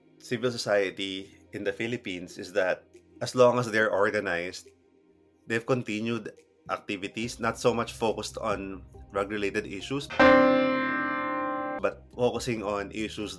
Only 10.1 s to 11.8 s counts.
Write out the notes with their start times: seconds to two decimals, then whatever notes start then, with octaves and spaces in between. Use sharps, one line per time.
10.20 C4 D4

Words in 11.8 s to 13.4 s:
but focusing on issues